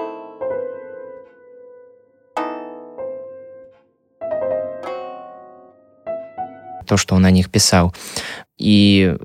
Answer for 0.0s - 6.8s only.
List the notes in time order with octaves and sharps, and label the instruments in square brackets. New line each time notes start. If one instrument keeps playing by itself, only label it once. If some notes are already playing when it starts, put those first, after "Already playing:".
Already playing: [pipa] D#3 A3 C4 E4 [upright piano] A4
[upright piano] C5
B4
[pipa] E3 B3 D#4 A4
[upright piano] C5
E5
D#5
C5
D#5
[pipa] F#3 C4 F#4
[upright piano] E5
F#5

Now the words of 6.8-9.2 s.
то, что он о них писал. И